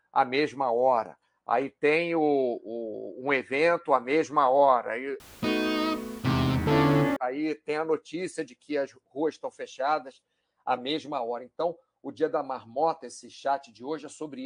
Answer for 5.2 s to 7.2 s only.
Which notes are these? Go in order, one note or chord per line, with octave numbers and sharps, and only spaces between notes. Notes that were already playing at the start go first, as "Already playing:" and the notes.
A3 B3 D#4 F#4
F1 E2 G#2 C3
D3 B3 C#4 D4 E4 F4 A4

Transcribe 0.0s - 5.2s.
à mesma hora. Aí tem o, o, um evento à mesma hora. Aí,